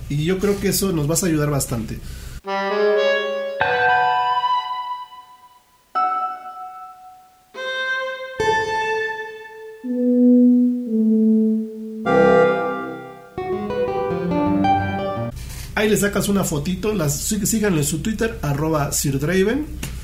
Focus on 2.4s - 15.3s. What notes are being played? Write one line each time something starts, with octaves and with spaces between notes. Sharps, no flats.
G3
G#3
C#5
B4 F#5 A5 G6
B5
F#5 E6
C5
A4 A5
B3
A3
C2 E3 G4 F5
F#4
G#3
B4
G4
F3
D4
G2
G5
G3
D5
A#2